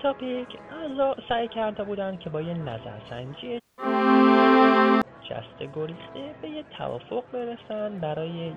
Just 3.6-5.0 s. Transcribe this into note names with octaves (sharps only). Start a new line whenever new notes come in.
A3 C4 G4